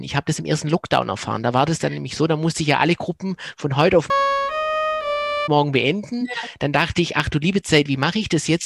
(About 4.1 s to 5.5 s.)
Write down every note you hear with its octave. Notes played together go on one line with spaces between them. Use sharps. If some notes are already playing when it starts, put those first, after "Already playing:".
Already playing: C#5
D#5
D5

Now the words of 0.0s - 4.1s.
Ich habe das im ersten Lockdown erfahren. Da war das dann nämlich so, da musste ich ja alle Gruppen von heute auf